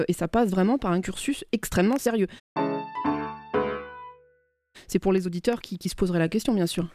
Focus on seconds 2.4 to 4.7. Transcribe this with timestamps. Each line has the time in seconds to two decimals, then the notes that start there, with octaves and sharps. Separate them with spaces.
2.56 C#3 E3 G#3 C#4 A5
2.95 B5
3.04 D2 D3 A3 A5
3.53 D2 D3 G#3 B4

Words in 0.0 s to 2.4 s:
et ça passe vraiment par un cursus extrêmement sérieux.